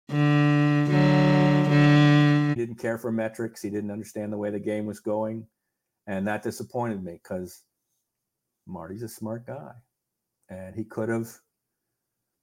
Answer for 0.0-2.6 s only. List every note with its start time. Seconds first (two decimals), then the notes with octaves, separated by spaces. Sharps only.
0.11 D3
0.90 D3 F#3
1.70 D3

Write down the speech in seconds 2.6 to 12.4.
didn't care for metrics, he didn't understand the way the game was going, and that disappointed me because Marty's a smart guy, and he could have